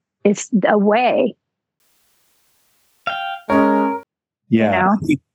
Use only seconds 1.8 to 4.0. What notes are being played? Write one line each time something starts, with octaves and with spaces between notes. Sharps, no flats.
F5 G5
G#3 C#4 A#4 C#5